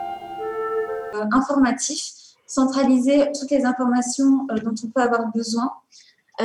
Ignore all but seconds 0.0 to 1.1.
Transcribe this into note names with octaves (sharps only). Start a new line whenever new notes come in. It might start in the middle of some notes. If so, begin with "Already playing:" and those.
Already playing: F5 G5
A4
C5